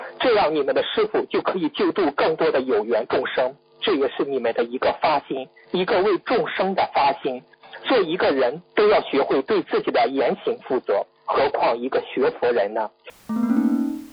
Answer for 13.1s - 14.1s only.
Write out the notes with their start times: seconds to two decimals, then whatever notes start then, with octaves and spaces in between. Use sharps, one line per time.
13.29 A3
13.36 B3
13.43 A#3
13.50 C#4
13.57 D#4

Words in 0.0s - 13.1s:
这样你们的师傅就可以救度更多的有缘众生，这也是你们的一个发心，一个为众生的发心。做一个人都要学会对自己的言行负责，何况一个学佛人呢？